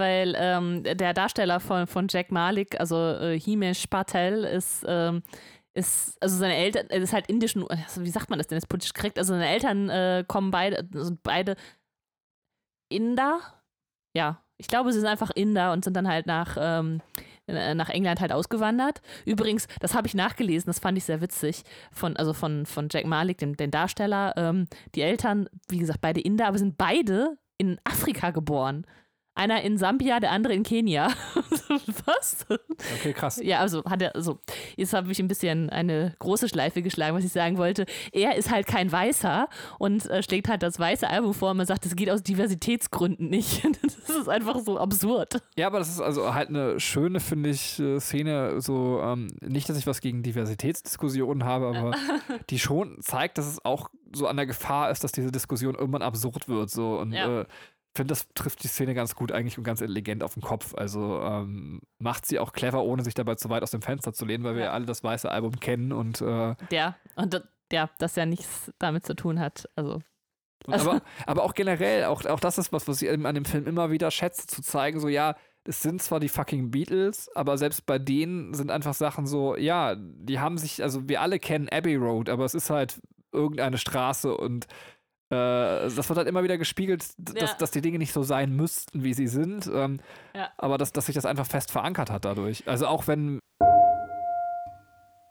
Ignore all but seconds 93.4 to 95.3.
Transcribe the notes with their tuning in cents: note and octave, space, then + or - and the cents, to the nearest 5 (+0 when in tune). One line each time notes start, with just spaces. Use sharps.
F5 +0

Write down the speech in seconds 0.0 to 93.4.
weil ähm, der Darsteller von, von Jack Malik, also äh, Himesh Patel, ist, ähm, ist, also seine Eltern, er ist halt indischen, also wie sagt man das denn jetzt politisch korrekt? Also seine Eltern äh, kommen beide, sind beide Inder. Ja, ich glaube, sie sind einfach Inder und sind dann halt nach, ähm, äh, nach England halt ausgewandert. Übrigens, das habe ich nachgelesen, das fand ich sehr witzig, von, also von, von Jack Malik, dem, dem Darsteller. Ähm, die Eltern, wie gesagt, beide Inder, aber sind beide in Afrika geboren. Einer in Sambia, der andere in Kenia. Was? Okay, krass. Ja, also hat er, also jetzt habe ich ein bisschen eine große Schleife geschlagen, was ich sagen wollte. Er ist halt kein Weißer und äh, schlägt halt das weiße Album vor und man sagt, das geht aus Diversitätsgründen nicht. Das ist einfach so absurd. Ja, aber das ist also halt eine schöne, finde ich, äh, Szene. So, ähm, nicht, dass ich was gegen Diversitätsdiskussionen habe, aber die schon zeigt, dass es auch so an der Gefahr ist, dass diese Diskussion irgendwann absurd wird. So und Ja. äh, finde, das trifft die Szene ganz gut eigentlich und ganz intelligent auf den Kopf. Also ähm, macht sie auch clever, ohne sich dabei zu weit aus dem Fenster zu lehnen, weil wir Ja. alle das weiße Album kennen und äh, Ja, und das, ja, das ja nichts damit zu tun hat. Also, aber, aber auch generell, auch, auch das ist was, was ich an dem Film immer wieder schätze, zu zeigen, so ja, es sind zwar die fucking Beatles, aber selbst bei denen sind einfach Sachen so, ja, die haben sich, also wir alle kennen Abbey Road, aber es ist halt irgendeine Straße und äh, das wird halt immer wieder gespiegelt, d- dass, Ja. dass die Dinge nicht so sein müssten, wie sie sind. Ähm, Ja. Aber dass, dass sich das einfach fest verankert hat dadurch. Also auch wenn